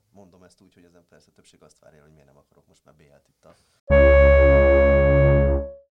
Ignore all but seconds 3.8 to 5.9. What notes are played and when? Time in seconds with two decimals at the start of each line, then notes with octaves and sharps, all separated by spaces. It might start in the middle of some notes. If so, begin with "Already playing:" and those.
3.90 C#2 C#5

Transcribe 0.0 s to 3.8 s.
Mondom ezt úgy, hogy ezen persze többség azt várja, hogy miért nem akarok most már BL-t itt a